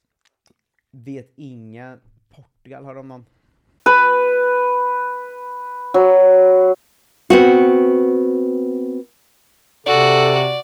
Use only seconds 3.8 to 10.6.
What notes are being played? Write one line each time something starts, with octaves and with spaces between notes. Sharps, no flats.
B4
F#3
B3 C4 F#4
C3 F#4 A4 D5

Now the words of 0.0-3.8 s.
Vet inga... Portugal, har de någon?